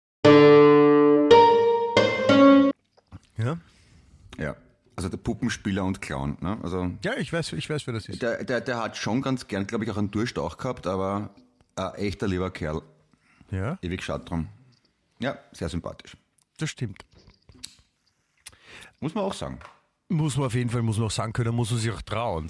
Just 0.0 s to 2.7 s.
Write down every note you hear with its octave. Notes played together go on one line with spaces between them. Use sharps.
D3
A#4
C5
C#4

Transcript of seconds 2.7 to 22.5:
Ja, Ja. Also der Puppenspieler und Clown. Ne? Also ja ich, weiß, ich weiß, wer das ist. der, der, der hat schon ganz gern, glaube ich, auch einen Durst auch gehabt, aber ein echter lieber Kerl. Ja, Ewig schaut drum. Ja, sehr sympathisch. das stimmt. Muss man auch sagen. Muss man auf jeden Fall, muss man auch sagen können, muss man sich auch trauen,